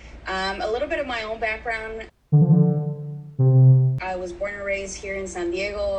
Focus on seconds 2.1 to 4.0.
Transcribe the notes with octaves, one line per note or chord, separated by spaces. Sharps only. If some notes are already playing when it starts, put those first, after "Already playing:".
D3
F3
D3
C3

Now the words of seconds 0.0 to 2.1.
Um, a little bit of my own background.